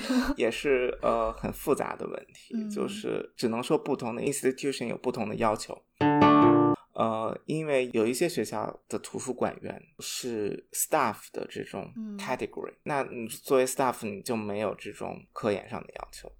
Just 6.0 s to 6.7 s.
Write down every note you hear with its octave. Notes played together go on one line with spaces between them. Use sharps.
D3
A3 D4
A#2